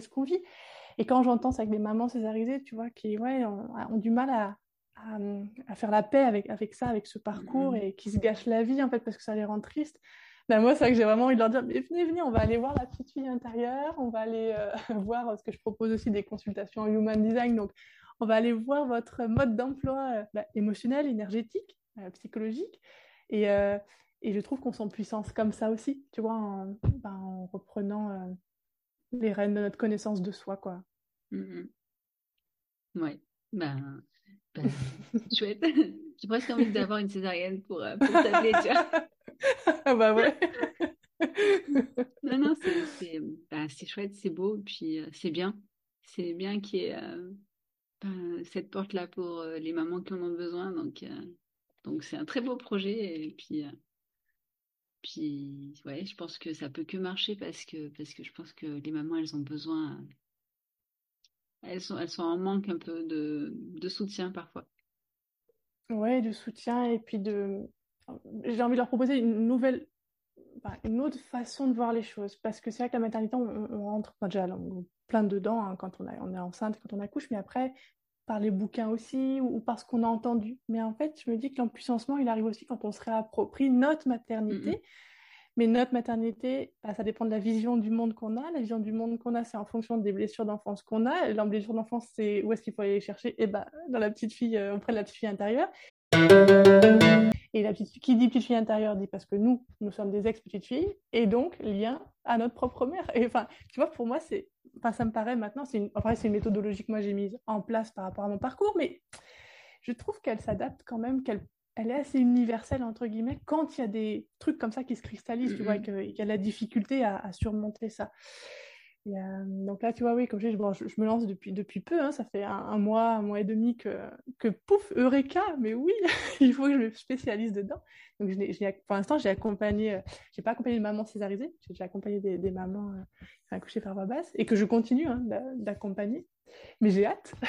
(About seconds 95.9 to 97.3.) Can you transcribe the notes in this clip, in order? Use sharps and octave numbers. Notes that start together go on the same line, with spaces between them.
E3
G3
G3
G3
A3
E3